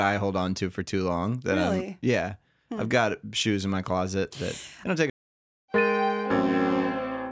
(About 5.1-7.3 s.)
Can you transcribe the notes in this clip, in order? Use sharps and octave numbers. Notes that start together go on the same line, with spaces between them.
G#3 A#4 G5 A6 D#7
A1 F#2 C4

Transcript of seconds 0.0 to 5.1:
I hold on to for too long. That I'm- Really? Hmm. yeah. I've got shoes in my closet that they don't take